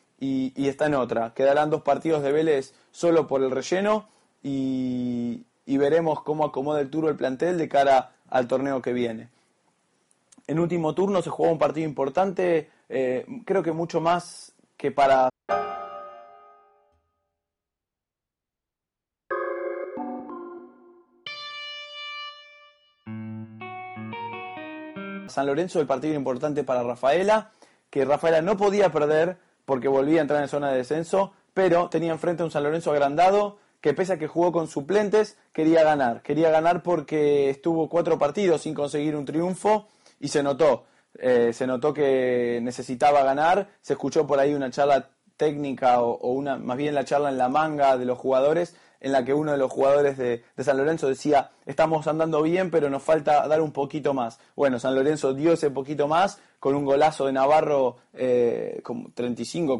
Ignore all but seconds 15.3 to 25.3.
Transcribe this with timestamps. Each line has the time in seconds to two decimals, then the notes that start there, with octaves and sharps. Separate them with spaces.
15.49 G#4 D5 F5 G5 D#6
19.31 F4 F#4 G#4 C5 C#5
19.97 B3 D4
20.29 F4
21.27 D5
23.07 A2
23.61 F#4
23.96 A2
24.13 A#4
24.33 F#4
24.57 D#4
24.96 G3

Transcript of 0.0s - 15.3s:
y, está en otra. Quedarán dos partidos de Vélez solo por el relleno y, veremos cómo acomoda el Turu el plantel de cara al torneo que viene. En último turno se jugó un partido importante, eh, creo que mucho más que para